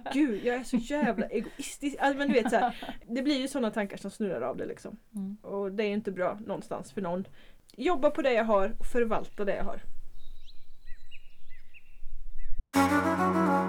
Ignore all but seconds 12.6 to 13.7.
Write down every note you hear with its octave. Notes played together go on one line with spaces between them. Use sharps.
F#2 C#4
D4
F#2
E4
F#3 F#4
E4
F#3
C#4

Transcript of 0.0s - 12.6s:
Gud, jag är så jävla egoistisk. Alltså, men du vet, så här, det blir ju sådana tankar som snurrar av det liksom. Mm. Och det är ju inte bra någonstans för någon. Jobba på det jag har och förvalta det jag har.